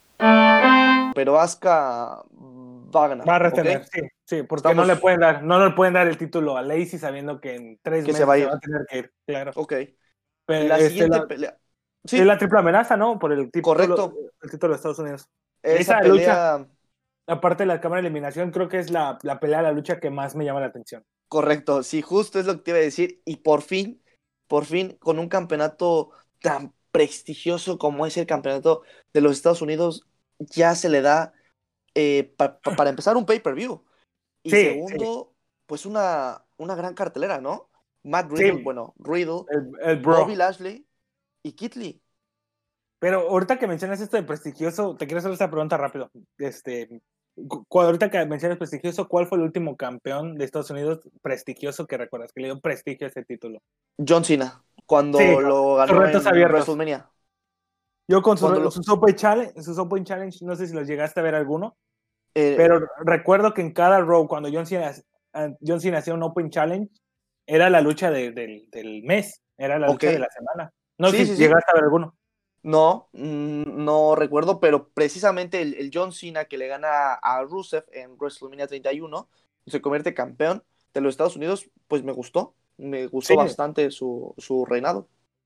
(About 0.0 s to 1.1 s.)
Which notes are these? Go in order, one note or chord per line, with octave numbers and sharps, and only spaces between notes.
A3 D5
C4 C5